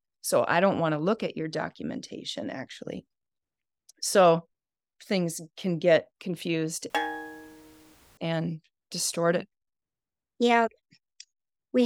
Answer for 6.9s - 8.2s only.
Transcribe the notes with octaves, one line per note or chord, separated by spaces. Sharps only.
D#3 G#5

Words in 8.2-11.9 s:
and distorted. Yeah. We